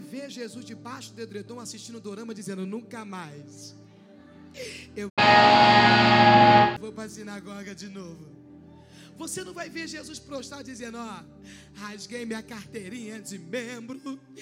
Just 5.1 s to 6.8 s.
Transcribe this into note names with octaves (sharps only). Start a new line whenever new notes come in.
A#2 G#3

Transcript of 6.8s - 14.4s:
vou para a sinagoga de novo. Você não vai ver Jesus prostrado dizendo: Ó, rasguei minha carteirinha de membro,